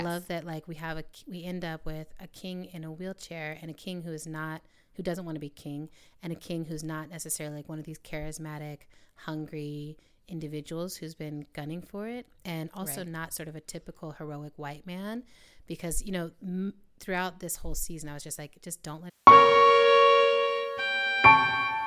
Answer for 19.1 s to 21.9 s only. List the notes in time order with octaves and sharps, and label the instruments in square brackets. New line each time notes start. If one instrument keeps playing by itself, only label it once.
[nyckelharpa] A#4 C#5 [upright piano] C#6
[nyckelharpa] G5
[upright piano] A5 C#6 D7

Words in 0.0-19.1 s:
love that like we have a we end up with a king in a wheelchair and a king who is not who doesn't want to be king and a king who's not necessarily like one of these charismatic, hungry individuals who's been gunning for it and also Right. not sort of a typical heroic white man because you know m- throughout this whole season, I was just like, just don't let